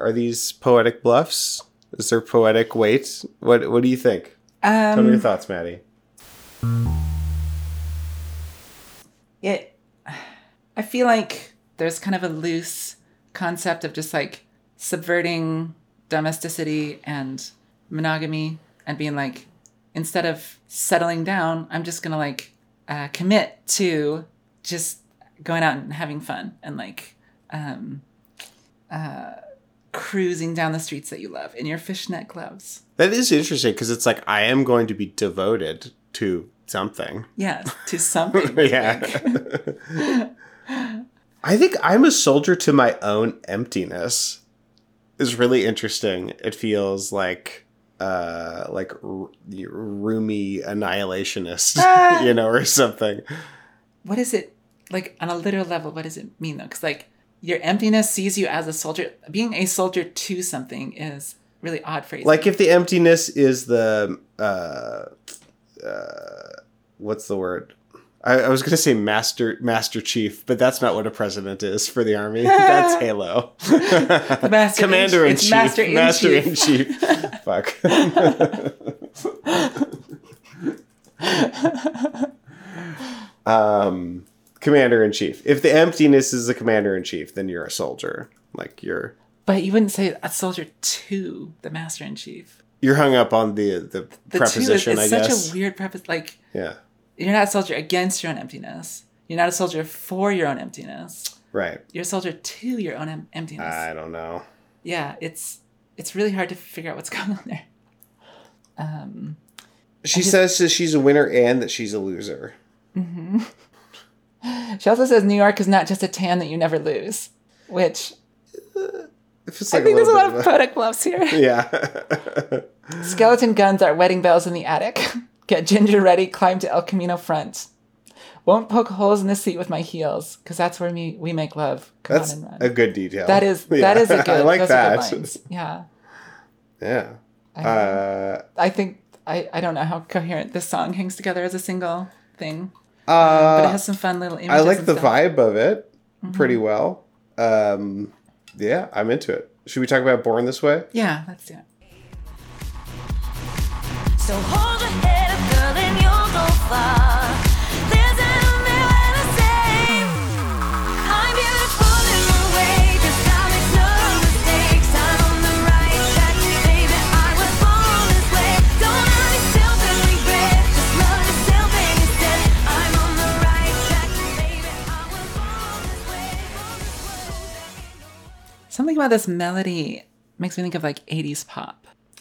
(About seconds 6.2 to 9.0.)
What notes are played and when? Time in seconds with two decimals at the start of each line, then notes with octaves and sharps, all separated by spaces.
6.63 A#2
6.86 D#2